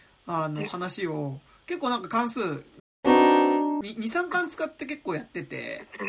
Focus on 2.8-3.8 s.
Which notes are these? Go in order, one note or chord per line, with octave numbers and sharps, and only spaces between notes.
C4 D4 D#4 F#4 B4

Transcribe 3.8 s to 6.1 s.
3巻使って結構やってて、